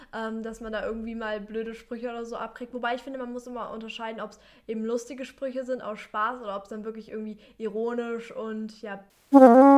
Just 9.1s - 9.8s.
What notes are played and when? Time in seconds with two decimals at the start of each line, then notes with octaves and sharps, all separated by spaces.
9.33 C#4
9.40 C4
9.47 A#3
9.54 C4
9.62 C#4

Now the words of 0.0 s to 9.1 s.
ähm, dass man da irgendwie mal blöde Sprüche oder so abkriegt. Wobei ich finde, man muss immer unterscheiden, ob es eben lustige Sprüche sind aus Spaß oder ob es dann wirklich irgendwie ironisch und ja,